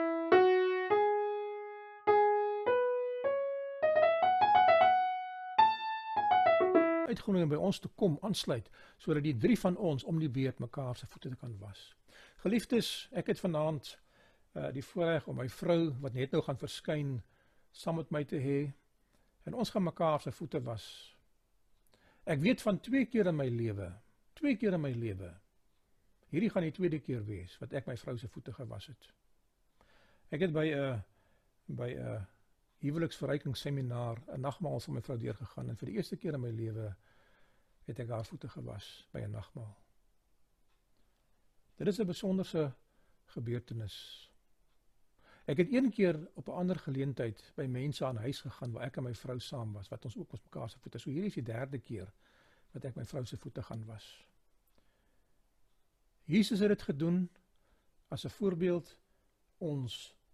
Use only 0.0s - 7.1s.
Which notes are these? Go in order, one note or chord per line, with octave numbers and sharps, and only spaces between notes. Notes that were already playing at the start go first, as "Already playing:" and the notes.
Already playing: E4
F#4
G#4
G#4
B4
C#5
D#5
D#5
E5
F#5
G#5
F#5
E5
F#5
A5
G#5
F#5
E5
F#4
E4